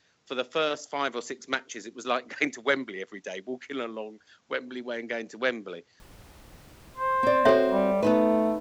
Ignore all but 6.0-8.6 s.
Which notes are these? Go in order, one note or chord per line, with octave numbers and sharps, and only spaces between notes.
C5
C4 D5
C4 F#4 A4 C#5 E5
G3
A3 B3 D#4 B4